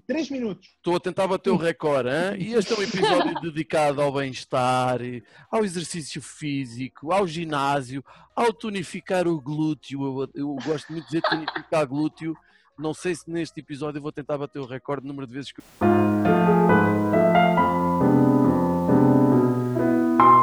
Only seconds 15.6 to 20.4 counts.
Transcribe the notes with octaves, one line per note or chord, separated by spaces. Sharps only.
G#2 F4
F3 A3 F4
G#4
G#2 B4
F3 A3 E5
F5
F2 B5
C3 G#3 B3 D4
F2
C3 G#3 B3 D4
B2
B3 E4
B2 C6